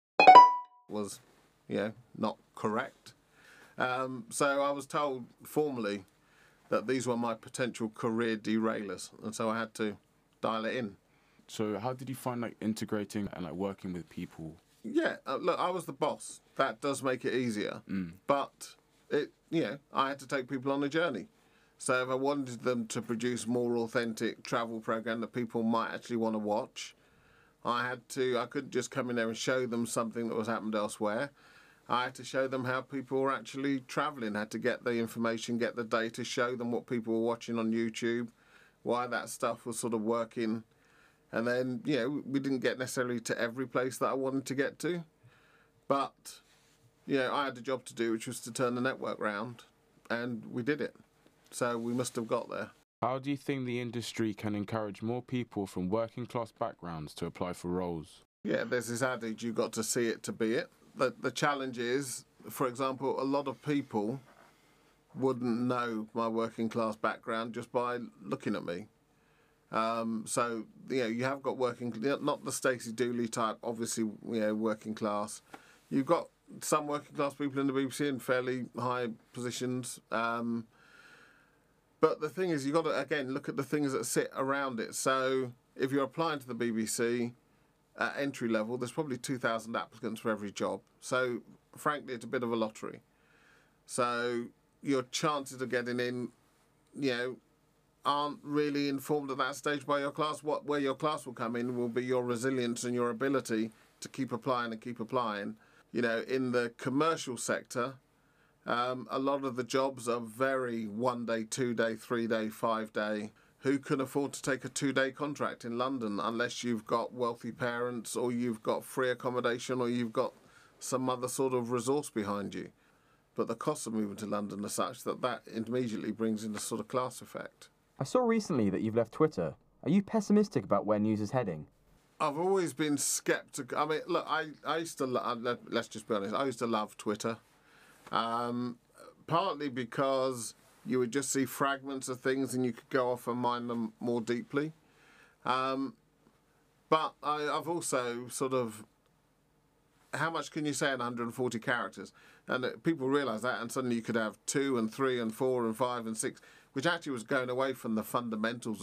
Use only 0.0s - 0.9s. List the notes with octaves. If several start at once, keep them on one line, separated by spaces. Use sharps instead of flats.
G#5
F#5
B5